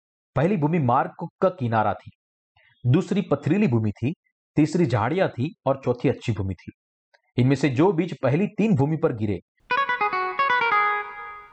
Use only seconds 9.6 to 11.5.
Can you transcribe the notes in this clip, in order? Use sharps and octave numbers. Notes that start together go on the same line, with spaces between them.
B4
C#5
B4
G#4
F#4
C#5
B4
A#4
G#4